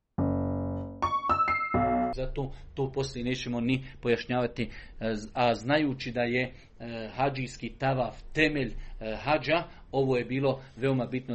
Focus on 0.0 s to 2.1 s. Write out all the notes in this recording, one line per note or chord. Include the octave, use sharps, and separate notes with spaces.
F#1
C#6
E6
C7
B1